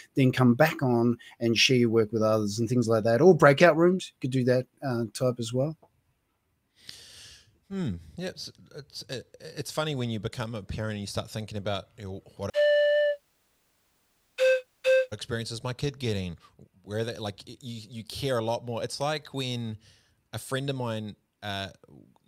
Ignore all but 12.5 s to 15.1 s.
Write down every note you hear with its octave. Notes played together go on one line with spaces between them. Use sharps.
D5
C5
C5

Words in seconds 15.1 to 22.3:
experience is my kid getting, where they like you you care a lot more. It's like when a friend of mine uh,